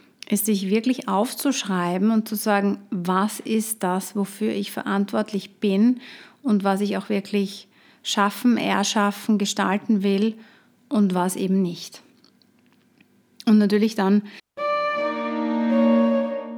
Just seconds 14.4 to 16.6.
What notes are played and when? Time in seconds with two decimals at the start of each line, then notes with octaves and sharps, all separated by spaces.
14.58 D5
14.95 A#3 D4 D#4
15.70 C#5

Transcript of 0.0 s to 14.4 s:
ist sich wirklich aufzuschreiben und zu sagen, was ist das, wofür ich verantwortlich bin und was ich auch wirklich schaffen, erschaffen, gestalten will und was eben nicht. Und natürlich dann